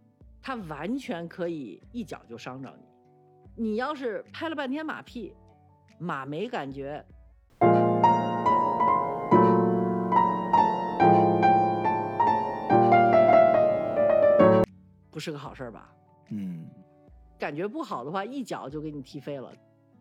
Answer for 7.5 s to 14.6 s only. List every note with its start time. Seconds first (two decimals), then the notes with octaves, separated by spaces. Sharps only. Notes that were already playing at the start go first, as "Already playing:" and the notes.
7.61 A#2 F3 G#3 F5
8.04 A#5
8.46 B5
8.80 B5
8.88 C6
9.31 A#2 F#3 A3 B5
10.12 B5
10.16 A#5
10.53 A#5
10.57 A5
11.00 A2 F3 G#3 G5
11.43 G5
11.85 A5
12.20 A#5
12.27 A5
12.70 A#2 G3 G5
12.92 F5
13.13 E5
13.28 F5
13.33 E5
13.54 D#5
13.96 D5
14.10 D#5
14.22 D5
14.39 A2 F#3 A3 C#5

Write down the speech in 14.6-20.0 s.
不是个好事儿吧？嗯，感觉不好的话，一脚就给你踢飞了。